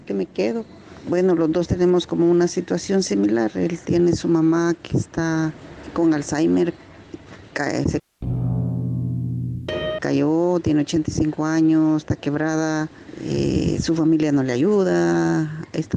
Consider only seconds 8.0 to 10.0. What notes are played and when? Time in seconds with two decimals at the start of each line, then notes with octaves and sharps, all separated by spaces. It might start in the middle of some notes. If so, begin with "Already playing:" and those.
8.22 B1 F2
9.68 D#5